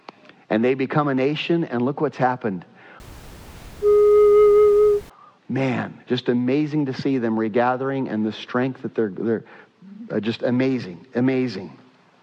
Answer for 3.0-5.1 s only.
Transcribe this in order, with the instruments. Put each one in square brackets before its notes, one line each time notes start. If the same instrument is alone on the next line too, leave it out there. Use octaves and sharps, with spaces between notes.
[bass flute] G#4